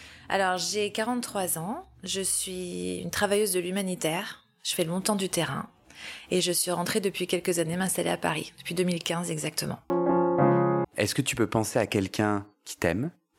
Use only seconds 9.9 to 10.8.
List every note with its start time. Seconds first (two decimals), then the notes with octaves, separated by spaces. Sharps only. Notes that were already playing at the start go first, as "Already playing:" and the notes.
Already playing: F3 C#4
10.06 F3 C#4
10.38 C#3 F3 G#3